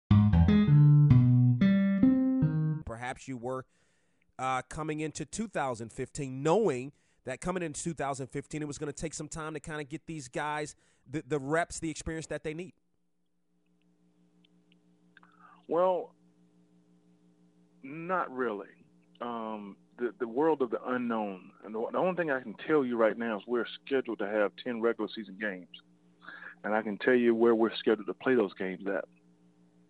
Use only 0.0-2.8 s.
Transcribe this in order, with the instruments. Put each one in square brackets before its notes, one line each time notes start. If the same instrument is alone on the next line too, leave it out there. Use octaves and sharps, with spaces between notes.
[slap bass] G#2
E2
G#3
D3
B2
G3
C4
D#3